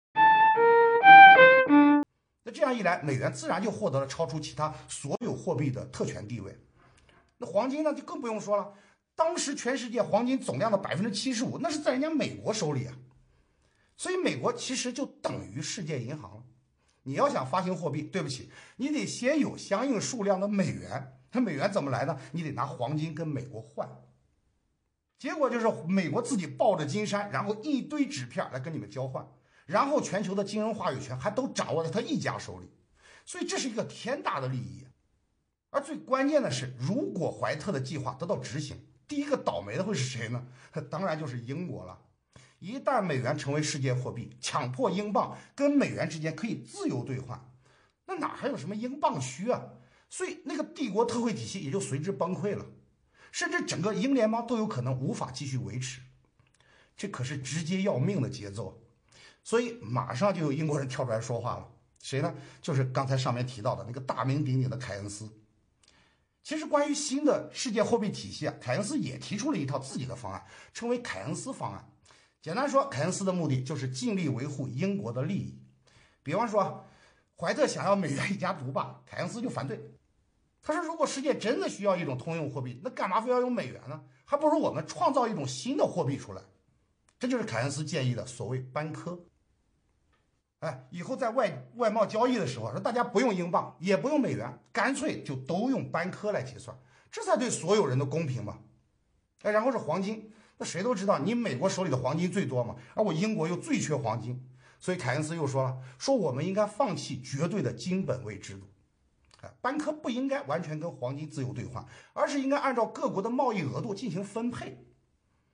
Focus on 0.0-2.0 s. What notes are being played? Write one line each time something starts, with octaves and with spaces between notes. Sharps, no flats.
A5
A#4
G5
C5
D4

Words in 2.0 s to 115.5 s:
那这样一来，美元自然就获得了超出其他所有货币的特权地位。那黄金呢，就更不用说了。当时全世界黄金总量的百分之七十五，那是在人家美国手里啊。所以美国其实就等于世界银行了。你要想发行货币，对不起，你得先有相应数量的美元。那美元怎么来呢？你得拿黄金跟美国换。结果就是美国自己抱着金山，然后一堆纸片来跟你们交换，然后全球的金融话语权还都掌握在他一家手里，所以这是一个天大的利益。而最关键的是，如果怀特的计划得到执行，第一个倒霉的会是谁呢？当然就是英国了。一旦美元成为世界货币，强迫英镑跟美元之间可以自由兑换，那哪还有什么英镑区啊？所以那个帝国特惠体系也就随之崩溃了。甚至整个英联邦都有可能无法继续维持，这可是直接要命的节奏。所以马上就有英国人跳出来说话了，谁呢？就是刚才上面提到的那个大名鼎鼎的凯恩斯。其实关于新的世界货币体系啊，凯恩斯也提出了一套自己的方案，称为凯恩斯方案。简单说，凯恩斯的目的就是尽力维护英国的利益。比方说，怀特想要美元一家独霸，凯恩斯就反对。他说：“如果世界真的需要一种通用货币，那干嘛非要用美元呢？还不如我们创造一种新的货币出来。这就是凯恩斯建议的所谓班科。哎，以后在外外贸交易的时候，说大家不用英镑，也不用美元，干脆就都用班科来结算，这才对所有人都公平嘛。哎，然后是黄金，那谁都知道你美国手里的黄金最多嘛，而我英国又最缺黄金，所以凯恩斯又说了，说我们应该放弃绝对的金本位制度。”班科不应该完全跟黄金自由兑换，而是应该按照各国的贸易额度进行分配。